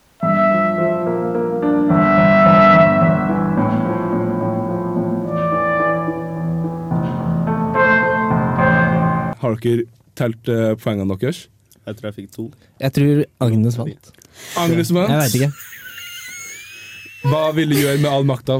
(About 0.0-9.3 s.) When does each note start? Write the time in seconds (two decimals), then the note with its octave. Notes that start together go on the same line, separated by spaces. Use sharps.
0.23 G2 E5
0.51 F3
0.78 F3
1.06 A#3
1.34 A#3
1.62 D4
1.90 G1 E5
2.18 G1
2.46 G1
2.73 G1
3.02 G1
3.29 E3
3.57 A2
3.85 F3
4.13 A2
4.41 A2
4.68 F3
4.96 A2
5.24 E2 D5
5.52 E3
5.80 E3
6.08 E3
6.35 E2
6.64 E3
6.91 F1
7.19 E2
7.47 A3
7.75 A3 C5
8.03 A3
8.31 F1
8.58 A1 C5
8.87 A1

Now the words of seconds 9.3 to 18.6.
Har dere telt uh, poengene deres? Jeg tror jeg fikk to. Jeg tror Agnes vant. Agnes vant? Jeg vet veit ikke. Hva vil du gjøre med all makta?